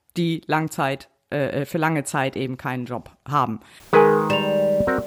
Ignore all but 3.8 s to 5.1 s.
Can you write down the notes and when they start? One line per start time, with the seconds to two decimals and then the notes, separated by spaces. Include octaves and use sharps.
3.93 D#3 G#3 G#4 A#4 B4 G#5
4.30 G3 E7 F7
4.87 C4 F#4 A#4